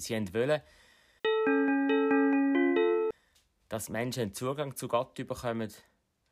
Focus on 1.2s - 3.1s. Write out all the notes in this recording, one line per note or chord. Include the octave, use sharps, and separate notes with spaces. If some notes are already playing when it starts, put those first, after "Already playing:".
A4
C#4
C#4
A4
C#4
C#4
F4
A4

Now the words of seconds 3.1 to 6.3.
dass Menschen Zugang zu Gott bekommen,